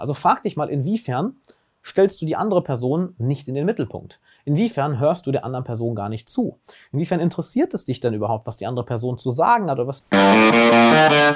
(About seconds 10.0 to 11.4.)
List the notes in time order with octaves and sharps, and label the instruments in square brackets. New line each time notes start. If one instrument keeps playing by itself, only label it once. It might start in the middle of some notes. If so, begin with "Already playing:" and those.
[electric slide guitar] G2
A2
A#2
A#2
D#3
D3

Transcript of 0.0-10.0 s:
Also frag dich mal, inwiefern stellst du die andere Person nicht in den Mittelpunkt? Inwiefern hörst du der anderen Person gar nicht zu? Inwiefern interessiert es dich denn überhaupt, was die andere Person zu sagen hat oder was